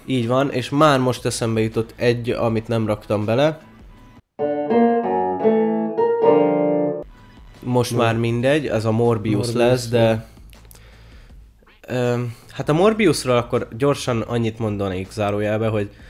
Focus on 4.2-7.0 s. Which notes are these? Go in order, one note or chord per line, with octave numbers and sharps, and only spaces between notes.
D3
A#3 C5
F#2
E3 A3
A#4
D3 F3 G3 A#4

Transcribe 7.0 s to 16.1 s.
Most Mor- már mindegy, ez a Morbius, Morbius lesz, de... Ö, hát a Morbiusról akkor gyorsan annyit mondanék zárójelbe, hogy